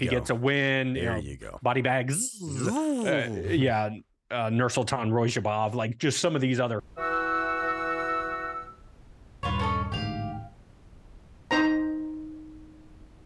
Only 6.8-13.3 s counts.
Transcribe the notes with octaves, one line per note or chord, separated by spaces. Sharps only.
E3 F#4 E6
D#1 G2 F4 B4 C#5
C#4 A4 D#5
A1 D2 G#2 G4 F5
D#4 C5 A#5